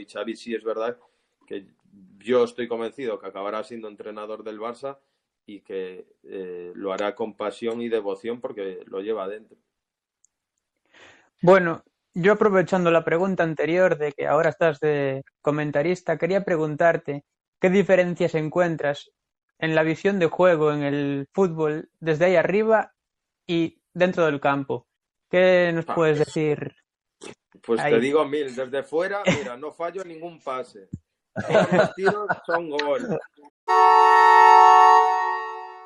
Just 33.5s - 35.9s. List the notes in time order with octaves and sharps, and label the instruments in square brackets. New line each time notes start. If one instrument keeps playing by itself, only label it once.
[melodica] F#4 A4 A#5